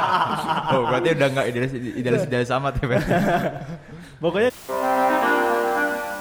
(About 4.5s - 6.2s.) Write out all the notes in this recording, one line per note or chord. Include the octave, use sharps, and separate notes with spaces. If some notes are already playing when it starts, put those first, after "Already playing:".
C3 G3
C4
C4
C4 D#4
A#2 G3 A#3 D4
C4
A#3
C4
G3 A#3 D4